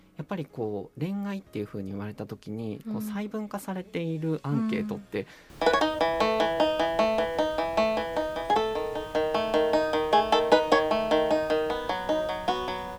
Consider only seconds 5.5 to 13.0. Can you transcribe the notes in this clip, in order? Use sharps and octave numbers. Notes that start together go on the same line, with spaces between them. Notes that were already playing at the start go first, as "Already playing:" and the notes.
E3 B4
C#5
D#4 D#5
E3
A3
E3
D#4
E3
A3
E3
D#4
E3
A3
E3
D#4
E3
G#4
A3 A4
D#3
D#4
D#3
A3
D#3
D#4
D#3
A3 G#4
D#3 A4
D#4 B4
D#3 C#5
A3
D#3
D#4
D#3
B3
F#3
D#4
F#3
B3 F#4
F#3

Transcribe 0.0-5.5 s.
やっぱりこう恋愛っていうふうに言われた時にこう細分化されているアンケートって、